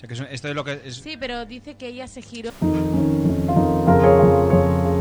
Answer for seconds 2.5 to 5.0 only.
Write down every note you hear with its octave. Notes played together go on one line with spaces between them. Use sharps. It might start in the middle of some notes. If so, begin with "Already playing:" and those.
F2 D#3 D#4
F2 D#3 C#4
F2 D#3
F4
F2 D#3 D#4
F2 C#3 F4 A#4
G#4 C#5
F2 C#3
F2 C#3 G#4 C#5
C#3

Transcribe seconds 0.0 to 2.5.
O sea, que es esto es lo que es... Sí, pero dice que ella se giró.